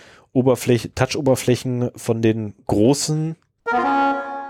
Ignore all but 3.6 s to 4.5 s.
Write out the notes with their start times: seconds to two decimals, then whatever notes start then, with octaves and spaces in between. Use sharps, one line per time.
3.67 A#4
3.72 B3
3.78 F4
3.83 C#4